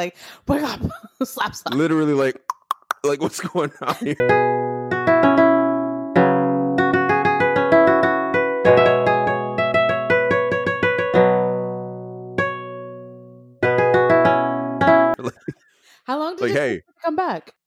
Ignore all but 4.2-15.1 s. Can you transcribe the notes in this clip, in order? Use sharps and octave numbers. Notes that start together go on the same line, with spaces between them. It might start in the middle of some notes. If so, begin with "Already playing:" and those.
Already playing: B2 B3 B4
G#4
F#4
E4
C#4
E4
C#3 F#3 B3
F#4
F#4
G#4
G#4
B4
C#4
E4
F#4
F#4
B4
B2 G#3 B3 C#5
E5
C#5
G#4
C#5
E5
E5
C#5
B4
C#5
C#5
C#5
B4
C#5
B2 F#3 B3
C#5
B2 B3 B4
G#4
F#4
E4
C#4
C#4
E4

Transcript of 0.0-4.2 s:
Like, wake up. slap, slap. Literally, like, like what's going on here?